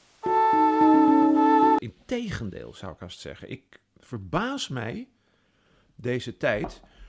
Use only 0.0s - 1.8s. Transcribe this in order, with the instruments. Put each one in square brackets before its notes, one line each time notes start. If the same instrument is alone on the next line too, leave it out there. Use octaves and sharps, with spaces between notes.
[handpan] F#4 [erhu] A4
[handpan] D#4
D#4
C#4
C#4
D#4
[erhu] A4
[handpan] F#4